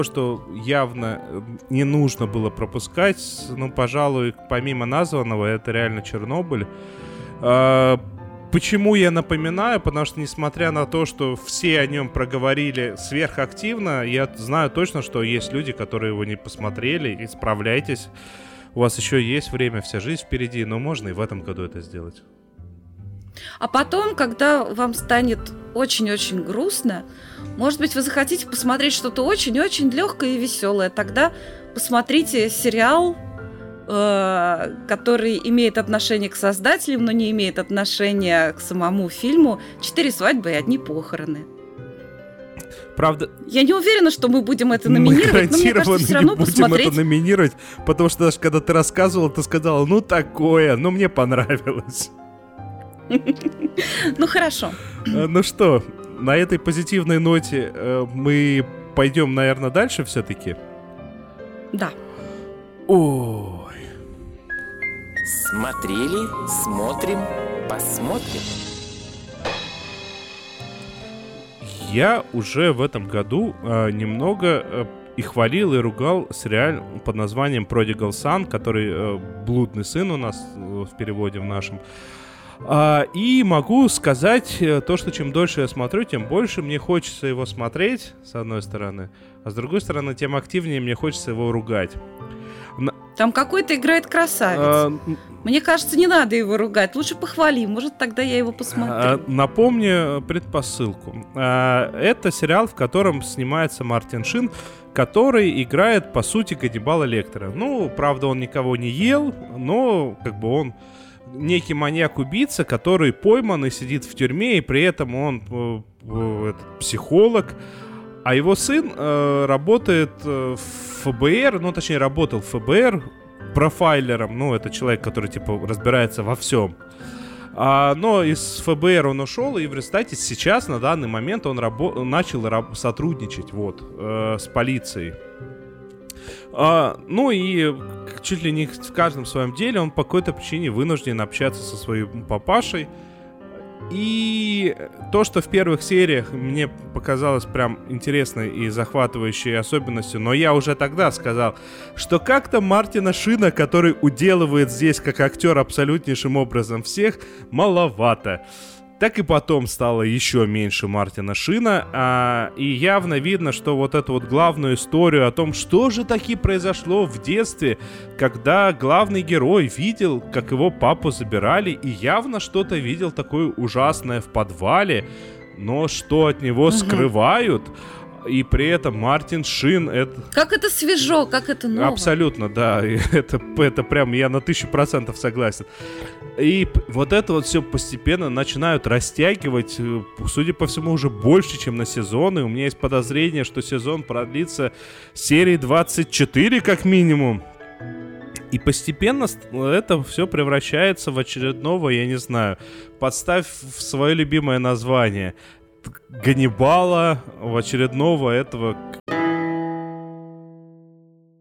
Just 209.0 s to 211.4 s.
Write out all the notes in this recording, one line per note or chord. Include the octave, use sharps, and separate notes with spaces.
E3 D#5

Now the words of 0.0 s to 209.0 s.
что явно не нужно было пропускать, ну, пожалуй, помимо названного, это реально Чернобыль. Почему я напоминаю? Потому что, несмотря на то, что все о нем проговорили сверхактивно, я знаю точно, что есть люди, которые его не посмотрели. Исправляйтесь. У вас еще есть время, вся жизнь впереди, но можно и в этом году это сделать. А потом, когда вам станет очень-очень грустно, может быть, вы захотите посмотреть что-то очень-очень легкое и веселое. Тогда посмотрите сериал Э, который имеет отношение к создателям, но не имеет отношения к самому фильму «Четыре свадьбы и одни похороны». Правда. Я не уверена, что мы будем это номинировать, но мне кажется, все равно не будем посмотреть. это номинировать, потому что даже когда ты рассказывала, ты сказала, ну такое, ну мне понравилось. Ну хорошо. Э, ну что, на этой позитивной ноте э, мы пойдем, наверное, дальше все-таки? Да. О, Смотрели, смотрим, посмотрим. Я уже в этом году э, немного э, и хвалил, и ругал сериал под названием Prodigal Son, который э, блудный сын у нас э, в переводе в нашем. А, и могу сказать э, то, что чем дольше я смотрю, тем больше мне хочется его смотреть, с одной стороны, а с другой стороны, тем активнее мне хочется его ругать. Там какой-то играет красавец. А, Мне кажется, не надо его ругать. Лучше похвали. Может, тогда я его посмотрю. А, напомню предпосылку. А, это сериал, в котором снимается Мартин Шин, который играет, по сути, Ганнибала Лектора. Ну, правда, он никого не ел, но как бы он некий маньяк-убийца, который пойман и сидит в тюрьме, и при этом он э, э, психолог, а его сын э, работает э, в ФБР, ну, точнее, работал в ФБР профайлером, ну, это человек, который, типа, разбирается во всем. А, но из ФБР он ушел, и в результате сейчас, на данный момент, он рабо- начал раб- сотрудничать, вот, э, с полицией. А, ну и чуть ли не в каждом своем деле он по какой-то причине вынужден общаться со своим папашей, и то, что в первых сериях мне показалось прям интересной и захватывающей особенностью, но я уже тогда сказал, что как-то Мартина Шина, который уделывает здесь как актер абсолютнейшим образом всех, маловато так и потом стало еще меньше Мартина Шина, а, и явно видно, что вот эту вот главную историю о том, что же таки произошло в детстве, когда главный герой видел, как его папу забирали, и явно что-то видел такое ужасное в подвале, но что от него скрывают, и при этом Мартин Шин это... Как это свежо, как это ново. Абсолютно, да, это, это прям я на тысячу процентов согласен. И вот это вот все постепенно начинают растягивать, э, судя по всему, уже больше, чем на сезон. И у меня есть подозрение, что сезон продлится серии 24 как минимум. И постепенно это все превращается в очередного, я не знаю, подставь в свое любимое название. Ганнибала, в очередного этого